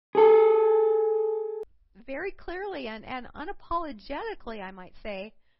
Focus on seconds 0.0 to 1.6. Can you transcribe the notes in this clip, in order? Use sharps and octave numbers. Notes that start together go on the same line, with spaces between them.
G#4 A4